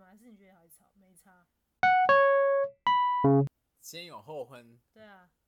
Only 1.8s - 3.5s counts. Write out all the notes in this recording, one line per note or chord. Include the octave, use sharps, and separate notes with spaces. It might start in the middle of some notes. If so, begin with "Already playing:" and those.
F#5
C#5
B5
C#3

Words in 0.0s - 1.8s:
还是你觉得还吵没差？